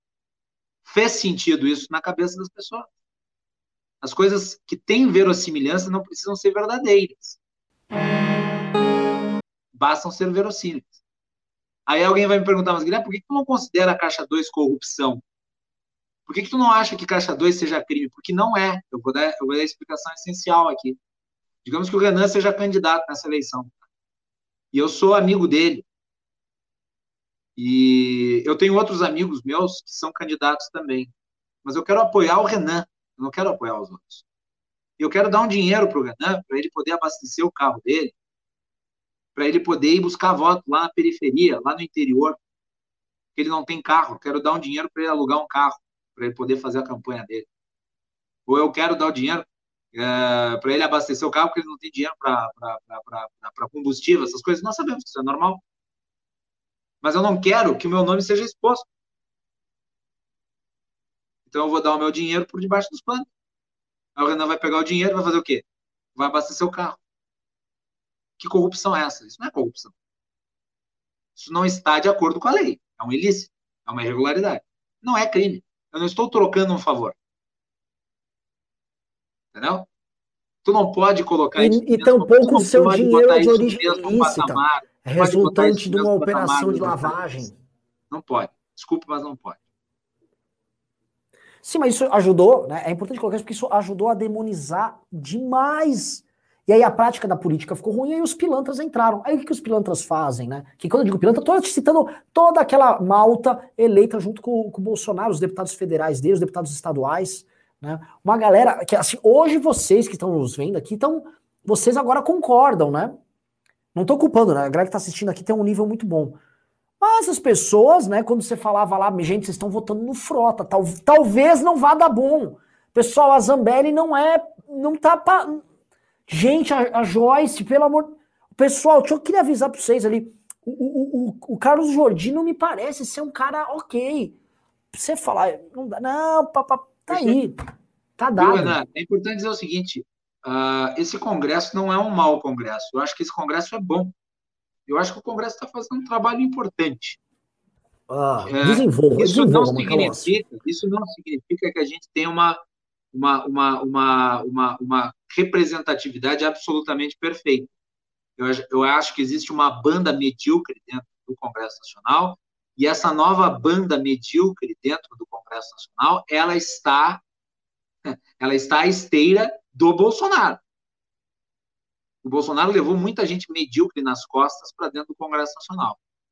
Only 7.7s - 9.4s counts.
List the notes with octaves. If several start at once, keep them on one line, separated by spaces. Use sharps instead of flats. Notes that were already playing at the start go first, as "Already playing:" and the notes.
D#3 G3 G#3 F4
G#3 C#4 G#4 A#4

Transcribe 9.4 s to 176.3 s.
bastam ser verossímeis. Aí alguém vai me perguntar, mas Guilherme, por que tu não considera a Caixa 2 corrupção? Por que, que tu não acha que caixa 2 seja crime? Porque não é. Eu vou, dar, eu vou dar a explicação essencial aqui. Digamos que o Renan seja candidato nessa eleição. E eu sou amigo dele. E eu tenho outros amigos meus que são candidatos também. Mas eu quero apoiar o Renan. Eu não quero apoiar os outros. Eu quero dar um dinheiro para o Renan, para ele poder abastecer o carro dele, para ele poder ir buscar voto lá na periferia, lá no interior. que ele não tem carro, quero dar um dinheiro para ele alugar um carro, para ele poder fazer a campanha dele. Ou eu quero dar o dinheiro é, para ele abastecer o carro porque ele não tem dinheiro para combustível, essas coisas. Nós sabemos que isso é normal. Mas eu não quero que o meu nome seja exposto. Então eu vou dar o meu dinheiro por debaixo dos panos. Aí o Renan vai pegar o dinheiro e vai fazer o quê? Vai abastecer o carro. Que corrupção é essa? Isso não é corrupção. Isso não está de acordo com a lei. É um ilícito. É uma irregularidade. Não é crime. Eu não estou trocando um favor. Entendeu? Tu não pode colocar e, isso. E tampouco o seu dinheiro de origem ilícita. É resultante de uma operação de lavagem. Não pode. Desculpe, mas não pode. Sim, mas isso ajudou, né? É importante colocar isso porque isso ajudou a demonizar demais. E aí a prática da política ficou ruim e aí os pilantras entraram. Aí o que, que os pilantras fazem, né? Que quando eu digo pilantra, estou citando toda aquela malta eleita junto com, com o Bolsonaro, os deputados federais dele, os deputados estaduais, né? Uma galera que, assim, hoje vocês que estão nos vendo aqui, então, vocês agora concordam, né? Não estou culpando, né? A galera que está assistindo aqui tem um nível muito bom. Mas as pessoas, né, quando você falava lá, gente, vocês estão votando no Frota, tal, talvez não vá dar bom. Pessoal, a Zambelli não é, não tá pra... Gente, a, a Joyce, pelo amor... Pessoal, eu queria avisar para vocês ali, o, o, o, o Carlos Jordino me parece ser um cara ok. Você falar, não dá, não, papá, tá aí, tá dado. Renan, é importante dizer o seguinte, uh, esse congresso não é um mau congresso, eu acho que esse congresso é bom. Eu acho que o Congresso está fazendo um trabalho importante. Ah, é, desenvolva, isso, desenvolva, não significa, isso não significa que a gente tem uma, uma, uma, uma, uma, uma representatividade absolutamente perfeita. Eu, eu acho que existe uma banda medíocre dentro do Congresso Nacional, e essa nova banda medíocre dentro do Congresso Nacional, ela está, ela está à esteira do Bolsonaro. O Bolsonaro levou muita gente medíocre nas costas para dentro do Congresso Nacional.